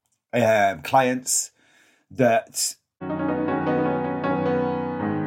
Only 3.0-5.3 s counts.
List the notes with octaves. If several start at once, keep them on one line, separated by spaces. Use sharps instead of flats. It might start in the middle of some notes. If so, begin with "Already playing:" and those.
Already playing: F#2 D#3 C#4 F#4
D#4
C#4
B3 D#4
F#2 D#3 C#4 F#4
B3 D#4
B3
C#4
C#4
F#2 D#3 C#4
B3
B3
G#2 D#3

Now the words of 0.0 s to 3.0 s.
um, clients that